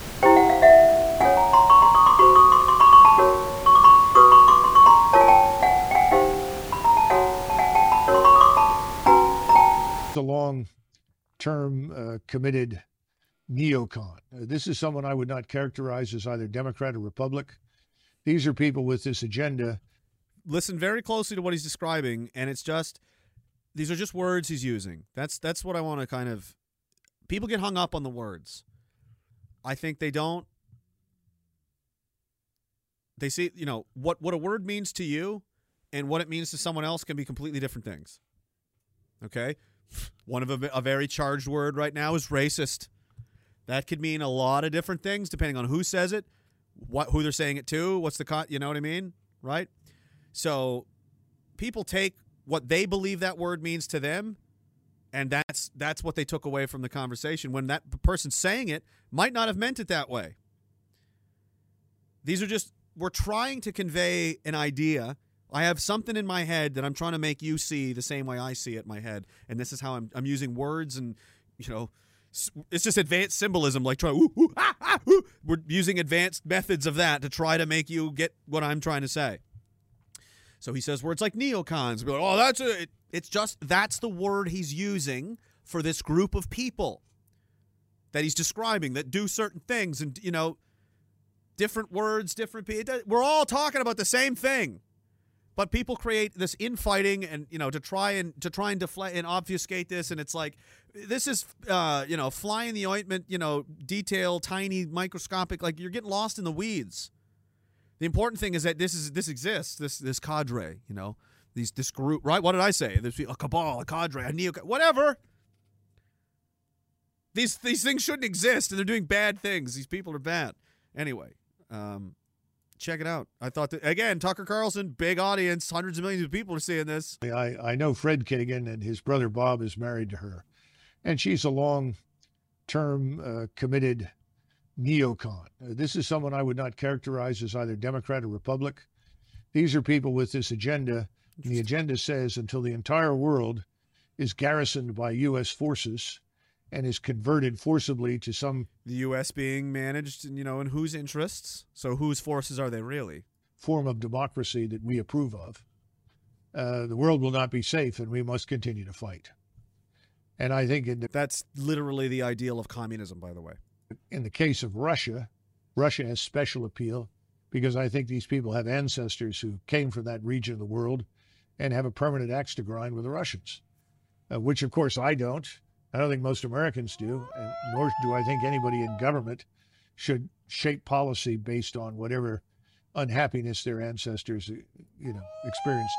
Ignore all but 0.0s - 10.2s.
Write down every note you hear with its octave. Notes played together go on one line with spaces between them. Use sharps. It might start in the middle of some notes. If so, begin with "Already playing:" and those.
E4 G4 C5 G5
F#5
F5
E5 F#5
C#4 F4 A4 C#5 F#5 G#5
G#5 A#5
A#5 C6
B5 C#6
A#5 C6
C#6 D#6
C6 D6
F#4 A4 C5 B5 C#6
C#6 D#6
C6 D6
C6 D6
B5 C#6
D6
B5 C#6
A5 B5
C#4 F#4 A#4 C#5
C#6
D6
B5 C#6
F#4 B4 C#6 D#6
B5 C#6
C6 D6
C6
C#6
A#5 C6
F4 A#4 C#5 A5
G#5
G5 A5
F#5 G#5
G5
F#5 G#5
D#4 G4 C5 F5 G5
B5
A#5
A5
F#4 A4 C#5 F#5 G#5
A5
F#5 G#5
G5 A5
A5 B5
C#4 F#4 A#4 C#5
C6
B5 C#6
D#6
C6 D6
A5 B5
C#4 F#4 B4 G#5 A#5
A#5
G5 A5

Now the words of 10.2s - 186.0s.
a long term uh, committed neocon. Uh, this is someone I would not characterize as either Democrat or Republic. These are people with this agenda. Listen very closely to what he's describing, and it's just these are just words he's using. That's that's what I want to kind of. People get hung up on the words. I think they don't. They see, you know, what what a word means to you, and what it means to someone else can be completely different things. Okay, one of a, a very charged word right now is racist. That could mean a lot of different things depending on who says it, what who they're saying it to, what's the con, you know what I mean, right? So people take what they believe that word means to them and that's that's what they took away from the conversation when that person saying it might not have meant it that way. These are just we're trying to convey an idea. I have something in my head that I'm trying to make you see the same way I see it in my head, and this is how I'm I'm using words and you know it's just advanced symbolism like try ooh, ooh, ah, ah, ooh. we're using advanced methods of that to try to make you get what I'm trying to say. So he says words like neocons. We're like, oh, that's it, it's just that's the word he's using for this group of people that he's describing that do certain things, and you know, different words, different people. We're all talking about the same thing, but people create this infighting, and you know, to try and to try and deflect and obfuscate this, and it's like this is uh, you know, fly in the ointment, you know, detail, tiny, microscopic. Like you're getting lost in the weeds. The important thing is that this is this exists. This this cadre, you know, these this group, right? What did I say? There's a cabal, a cadre, a neo, whatever. These these things shouldn't exist, and they're doing bad things. These people are bad. Anyway, um, check it out. I thought that again, Tucker Carlson, big audience, hundreds of millions of people are seeing this. I, I know Fred Kinnigan, and his brother Bob is married to her. And she's a long term uh, committed neocon. Uh, this is someone I would not characterize as either Democrat or Republic. These are people with this agenda. And the agenda says until the entire world is garrisoned by U.S. forces and is converted forcibly to some The U.S. being managed, you know, in whose interests? So whose forces are they really? form of democracy that we approve of, uh, the world will not be safe and we must continue to fight. And I think in the, that's literally the ideal of communism, by the way. In the case of Russia, Russia has special appeal because I think these people have ancestors who came from that region of the world and have a permanent axe to grind with the Russians, uh, which of course I don't. I don't think most Americans do, and nor do I think anybody in government should shape policy based on whatever unhappiness their ancestors, you know, experienced